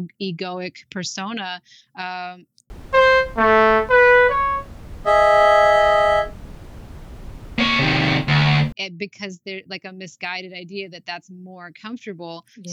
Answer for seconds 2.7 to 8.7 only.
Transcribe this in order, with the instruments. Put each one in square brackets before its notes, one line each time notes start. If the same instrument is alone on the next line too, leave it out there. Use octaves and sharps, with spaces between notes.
[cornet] C5
A3
B4
C#5
[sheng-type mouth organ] G#4 D#5 E5
[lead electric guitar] A#3 C#5
C3 D#3
D2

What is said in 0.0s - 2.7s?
egoic persona um,